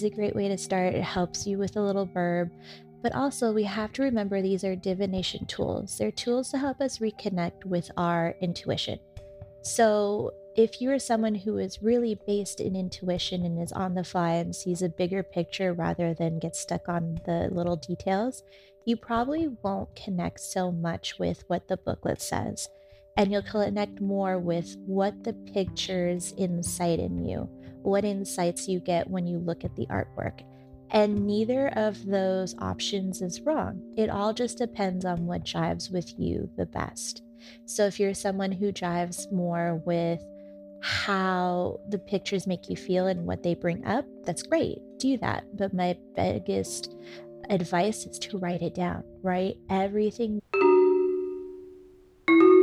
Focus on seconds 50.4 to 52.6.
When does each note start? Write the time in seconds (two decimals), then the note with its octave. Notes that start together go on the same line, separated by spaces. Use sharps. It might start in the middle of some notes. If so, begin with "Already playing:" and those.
50.54 G4
50.61 D4 F#4
52.28 E4
52.40 F#4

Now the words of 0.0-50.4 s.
a great way to start. It helps you with a little verb. But also, we have to remember these are divination tools. They're tools to help us reconnect with our intuition. So, if you're someone who is really based in intuition and is on the fly and sees a bigger picture rather than get stuck on the little details, you probably won't connect so much with what the booklet says. And you'll connect more with what the pictures incite in you, what insights you get when you look at the artwork. And neither of those options is wrong. It all just depends on what jives with you the best. So if you're someone who jives more with how the pictures make you feel and what they bring up, that's great. Do that. But my biggest advice is to write it down. Write everything